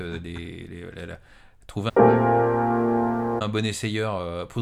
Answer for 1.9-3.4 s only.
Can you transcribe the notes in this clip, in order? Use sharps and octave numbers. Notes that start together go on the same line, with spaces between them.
A#2 A3 C4 G4 A#4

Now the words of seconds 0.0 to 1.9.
les, trouver